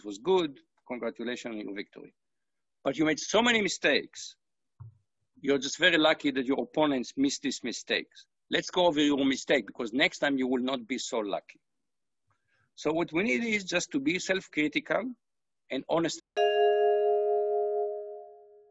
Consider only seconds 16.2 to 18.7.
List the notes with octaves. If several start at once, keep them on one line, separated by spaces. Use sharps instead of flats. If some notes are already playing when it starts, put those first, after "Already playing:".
G#4 D#5 F5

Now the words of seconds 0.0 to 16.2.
was good. Congratulations on your victory. But you made so many mistakes. You're just very lucky that your opponents missed these mistakes. Let's go over your mistake because next time you will not be so lucky. So what we need is just to be self-critical and honest